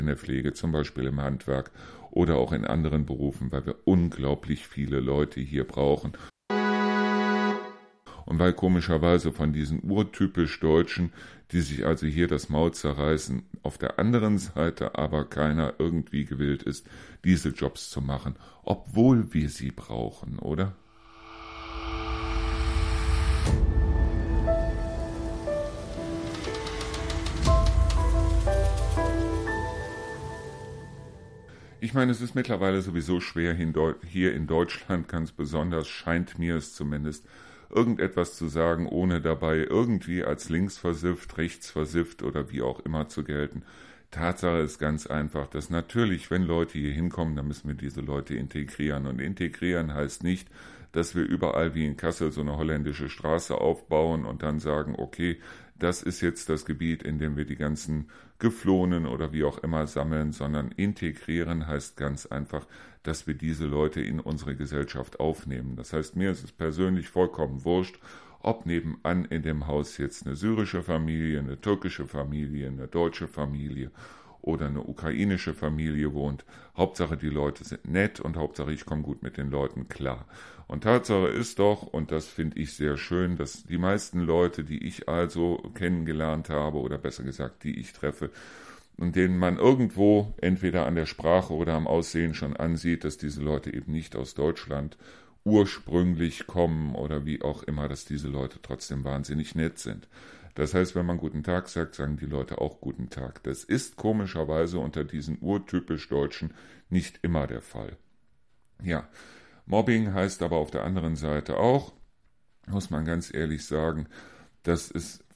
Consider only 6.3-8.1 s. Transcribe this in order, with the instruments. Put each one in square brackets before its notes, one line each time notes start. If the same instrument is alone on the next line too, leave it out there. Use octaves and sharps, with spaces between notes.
[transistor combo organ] G#3 F#4 B4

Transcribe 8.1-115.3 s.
und weil komischerweise von diesen urtypisch Deutschen, die sich also hier das Maul zerreißen, auf der anderen Seite aber keiner irgendwie gewillt ist, diese Jobs zu machen, obwohl wir sie brauchen, oder? Ich meine, es ist mittlerweile sowieso schwer, hier in Deutschland ganz besonders, scheint mir es zumindest, irgendetwas zu sagen, ohne dabei irgendwie als links versifft, rechts versifft oder wie auch immer zu gelten. Tatsache ist ganz einfach, dass natürlich, wenn Leute hier hinkommen, dann müssen wir diese Leute integrieren. Und integrieren heißt nicht, dass wir überall wie in Kassel so eine holländische Straße aufbauen und dann sagen, okay, das ist jetzt das Gebiet, in dem wir die ganzen Geflohenen oder wie auch immer sammeln, sondern integrieren heißt ganz einfach, dass wir diese Leute in unsere Gesellschaft aufnehmen. Das heißt, mir ist es persönlich vollkommen wurscht, ob nebenan in dem Haus jetzt eine syrische Familie, eine türkische Familie, eine deutsche Familie oder eine ukrainische Familie wohnt. Hauptsache die Leute sind nett und Hauptsache ich komme gut mit den Leuten klar. Und Tatsache ist doch, und das finde ich sehr schön, dass die meisten Leute, die ich also kennengelernt habe oder besser gesagt, die ich treffe, und denen man irgendwo entweder an der Sprache oder am Aussehen schon ansieht, dass diese Leute eben nicht aus Deutschland ursprünglich kommen oder wie auch immer, dass diese Leute trotzdem wahnsinnig nett sind. Das heißt, wenn man guten Tag sagt, sagen die Leute auch guten Tag. Das ist komischerweise unter diesen urtypisch Deutschen nicht immer der Fall. Ja, Mobbing heißt aber auf der anderen Seite auch, muss man ganz ehrlich sagen, dass es